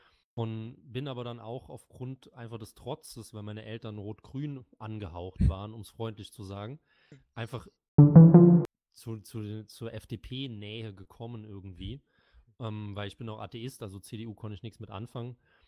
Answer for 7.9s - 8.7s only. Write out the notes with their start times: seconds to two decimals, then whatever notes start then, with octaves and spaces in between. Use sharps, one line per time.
7.98 D3
8.16 E3
8.34 F3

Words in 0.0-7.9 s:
Und bin aber dann auch aufgrund einfach des Trotzes, weil meine Eltern rot-grün angehaucht waren, um es freundlich zu sagen, einfach